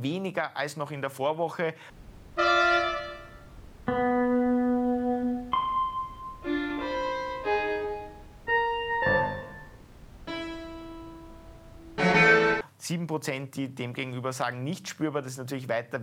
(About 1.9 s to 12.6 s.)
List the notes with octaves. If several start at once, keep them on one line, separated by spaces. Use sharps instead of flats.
F4 D5 E5
B3
C6
D4 F4
C5 B5
D#4 G#4
A#4 A#5
A#5
G1 C5 A5
E4
F3 F#3 A3
E2 A3 A4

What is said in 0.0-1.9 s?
weniger als noch in der Vorwoche.